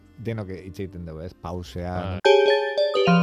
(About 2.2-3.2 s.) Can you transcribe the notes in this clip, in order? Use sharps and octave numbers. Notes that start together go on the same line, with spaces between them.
G4 G#4 C#5 G#5 A5 G6
G#4 C#5 A6
D5
G4 B4 D#6
F3 F5 D#7 F7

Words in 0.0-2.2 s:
denok hitz egiten dugu, ez? Pausea, bai.